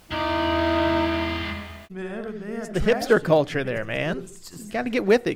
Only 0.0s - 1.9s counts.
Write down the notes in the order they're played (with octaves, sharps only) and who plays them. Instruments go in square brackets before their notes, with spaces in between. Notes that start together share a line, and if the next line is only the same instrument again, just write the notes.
[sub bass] E2 [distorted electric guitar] G#3 D5 [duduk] D#4 [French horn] E4